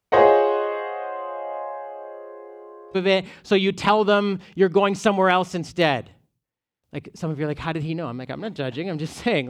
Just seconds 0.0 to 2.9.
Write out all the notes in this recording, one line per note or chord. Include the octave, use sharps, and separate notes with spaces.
F4 G#4 C5 C#5 D#5 F#5